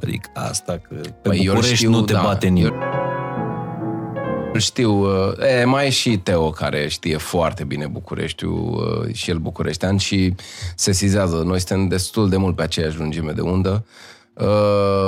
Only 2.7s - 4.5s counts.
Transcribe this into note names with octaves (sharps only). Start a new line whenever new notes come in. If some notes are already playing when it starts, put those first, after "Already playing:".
Already playing: D2 C3 F3 B4
C#5
D2 C3 F3 C#5
B1 A2 E3 A3
B1 A2 E3 A3
C#5
D#2 D3 G3 A#3 C5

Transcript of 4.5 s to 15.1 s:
îl știu. uh, E, mai e și Teo, care știe foarte bine Bucureștiul, uh, și el bucureștean și se sizează. Noi suntem destul de mult pe aceeași lungime de undă.